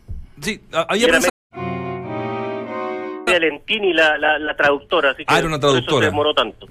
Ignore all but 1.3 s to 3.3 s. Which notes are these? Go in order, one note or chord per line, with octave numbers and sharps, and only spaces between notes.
F#2 C3 F4 F#4
A#2 A3 C#4 D#4 E4 G4
D#4 F#4 C5